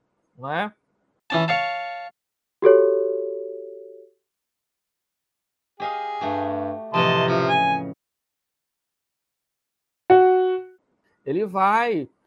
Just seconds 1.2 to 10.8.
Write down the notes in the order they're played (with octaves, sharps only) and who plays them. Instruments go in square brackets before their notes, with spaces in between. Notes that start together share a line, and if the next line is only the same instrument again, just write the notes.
[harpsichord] E3 C#4 A5
C#5 F5 A5
[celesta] F#4 G4 A4 C#5
[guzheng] G4 D#5 F5 [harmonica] G#4
[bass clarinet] G2 [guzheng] A3 F#4 G4
[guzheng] F2 A2 E3 [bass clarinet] C3 [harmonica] D#5 A5 C6
[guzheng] C#3 D#5 [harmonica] F3
[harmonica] G#5
[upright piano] F#4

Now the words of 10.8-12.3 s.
Ele vai,